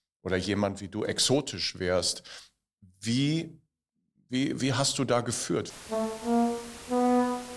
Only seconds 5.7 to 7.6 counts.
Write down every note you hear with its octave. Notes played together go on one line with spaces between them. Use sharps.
A3
A#3
B3